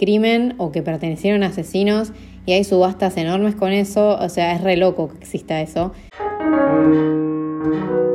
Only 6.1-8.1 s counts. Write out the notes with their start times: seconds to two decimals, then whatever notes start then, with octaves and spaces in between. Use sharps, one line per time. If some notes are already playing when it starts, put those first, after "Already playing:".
6.20 G#4
6.40 D#4
6.53 C#4
6.67 D#3
6.81 D#3
7.60 D#3
7.74 F#3
7.87 B3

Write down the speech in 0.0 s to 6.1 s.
crimen o que pertenecieron a asesinos y hay subastas enormes con eso, o sea, es re loco que exista eso,